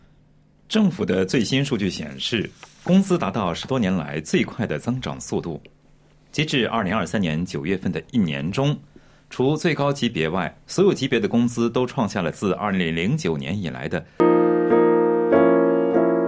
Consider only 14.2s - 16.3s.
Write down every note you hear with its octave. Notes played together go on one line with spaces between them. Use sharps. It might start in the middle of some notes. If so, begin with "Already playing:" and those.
Already playing: F3 A#3 D#4
F3 A#3 D#4
F3 A#3 C#4 E4
F3 A#3 C#4 E4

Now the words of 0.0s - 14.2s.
政府的最新数据显示，工资达到十多年来最快的增长速度。截至二零二三年九月份的一年中，除最高级别外，所有级别的工资都创下了自二零零九年以来的